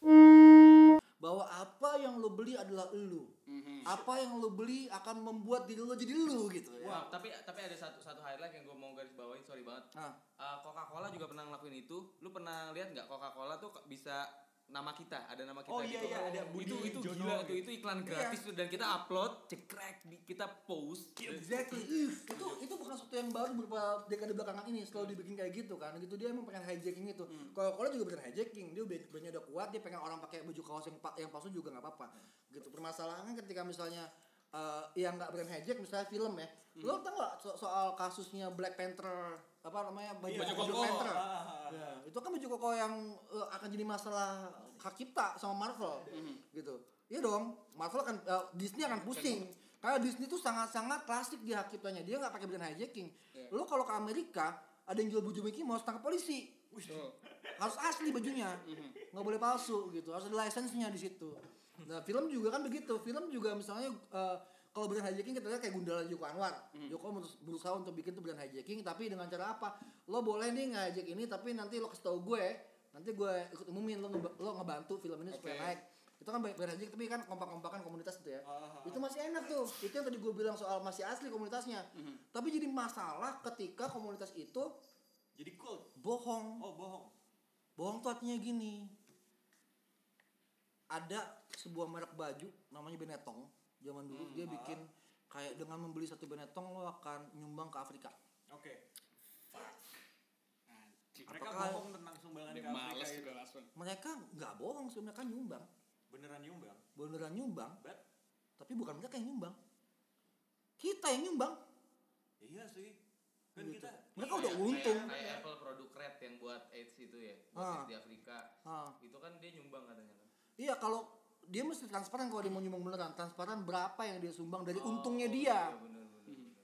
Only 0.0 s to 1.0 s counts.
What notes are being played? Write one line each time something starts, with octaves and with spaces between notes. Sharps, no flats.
D#4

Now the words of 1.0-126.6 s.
bahwa apa yang lo beli adalah lo apa yang lo beli akan membuat diri lo jadi lo gitu ya Wah, tapi tapi ada satu satu highlight yang gue mau garis bawain, sorry banget. Uh, Coca-Cola juga pernah ngelakuin itu. Lu pernah lihat nggak Coca-Cola tuh bisa nama kita, ada nama kita Oh, iya, gitu. iya, ada Budi itu itu Jono gila tuh, itu iklan gratis tuh dan kita upload, cekrek, kita post. Exactly. itu itu bukan sesuatu yang baru beberapa dekade belakangan ini selalu dibikin kayak gitu kan. Gitu dia emang pengen hijacking itu. Kalau kalau juga bener hijacking, dia brandnya udah kuat, dia pengen orang pakai baju kaos yang yang palsu juga nggak apa-apa. Gitu. Permasalahannya ketika misalnya eh yang nggak brand hijack misalnya film ya. Lo tau nggak so- soal kasusnya Black Panther apa namanya baju, Iya, baju baju koko. Panther. Ah, ah, ah. Ya, itu kan baju koko yang eh, akan jadi masalah hak cipta sama Marvel gitu. Iya dong, Marvel akan eh, Disney akan pusing. Karena Disney tuh sangat-sangat klasik di hak ciptanya. Dia nggak pakai brand hijacking. Iya. Lu kalau ke Amerika ada yang jual baju Mickey Mouse tangkap polisi. Tuh. Harus asli bajunya. Nggak boleh palsu gitu. Harus ada license-nya di situ. Nah, film juga kan begitu. Film juga misalnya eh, kalau brand hijacking kita lihat kayak Gundala Joko Anwar. Joko merus- berusaha untuk bikin tuh brand hijacking tapi dengan cara apa? Lo boleh nih nge-hijack ini tapi nanti lo kasih tau gue, nanti gue ikut umumin lo, lo ngebantu film ini supaya Oke. naik. Itu kan brand hijack tapi kan kompak-kompakan komunitas itu ya. Ah, ah, Itu masih enak tuh. Itu yang tadi gue bilang soal masih asli komunitasnya. Tapi jadi masalah ketika komunitas itu Jadi cool. bohong. Oh, bohong. Bohong tuh artinya gini. Ada sebuah merek baju namanya Benetton. Zaman dulu dia bikin kayak dengan membeli satu Benetton lo akan nyumbang ke Afrika. Oke. Anjing. Mereka Apakah- bohong tentang sumbangan ke Afrika males itu. juga langsung. Mereka nggak bohong sih mereka nyumbang. Beneran nyumbang. Beneran nyumbang, But tapi bukan mereka yang nyumbang. Kita yang nyumbang. iya sih. Kan Gitu. kita Mereka udah untung. Kayak, kayak Apple produk Red yang buat AIDS itu ya, buat Ah. AIDS di Afrika. Ah. Itu kan dia nyumbang katanya kan. Iya kalau dia mesti transparan kalau dia mau nyumbang beneran. Transparan berapa yang dia sumbang dari Oh, untungnya dia. Iya bener bener.